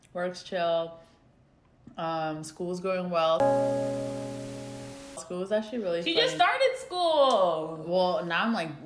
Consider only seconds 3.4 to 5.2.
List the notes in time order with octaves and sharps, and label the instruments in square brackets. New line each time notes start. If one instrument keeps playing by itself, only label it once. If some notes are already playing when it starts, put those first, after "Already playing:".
Already playing: [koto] B2 G#3 C#4